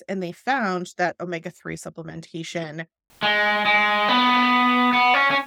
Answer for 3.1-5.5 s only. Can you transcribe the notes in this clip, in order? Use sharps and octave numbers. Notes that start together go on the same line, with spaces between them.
G#3
G#3
B3
B3
C#4
C#4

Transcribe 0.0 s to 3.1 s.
And they found that omega 3 supplementation